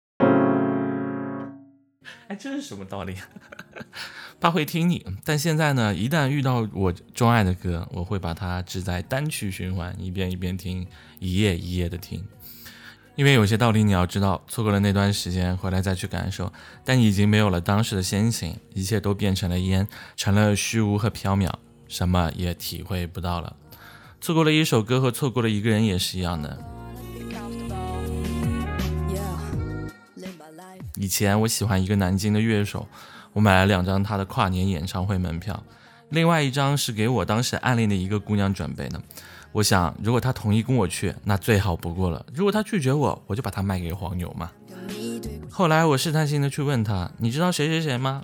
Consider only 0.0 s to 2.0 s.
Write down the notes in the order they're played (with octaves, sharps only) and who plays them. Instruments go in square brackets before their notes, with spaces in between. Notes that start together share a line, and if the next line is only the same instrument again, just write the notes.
[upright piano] A2 C#3 F#3 A3 C4 C#4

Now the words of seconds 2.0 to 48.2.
哎，这是什么道理？他会听你，但现在呢？一旦遇到我钟爱的歌，我会把它置在单曲循环，一遍一遍听，一页一页的听。因为有些道理你要知道，错过了那段时间，回来再去感受，但已经没有了当时的心情，一切都变成了烟，成了虚无和缥缈，什么也体会不到了。错过了一首歌和错过了一个人也是一样的。以前我喜欢一个南京的乐手。我买了两张他的跨年演唱会门票，另外一张是给我当时暗恋的一个姑娘准备的。我想，如果他同意跟我去，那最好不过了；如果他拒绝我，我就把他卖给黄牛嘛。后来我试探性的去问他：“你知道谁谁谁吗？